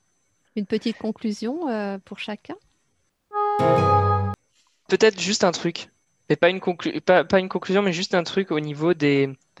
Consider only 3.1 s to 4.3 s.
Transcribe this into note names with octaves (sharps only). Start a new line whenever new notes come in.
G#4
C3 D#3 E3
G2 G#5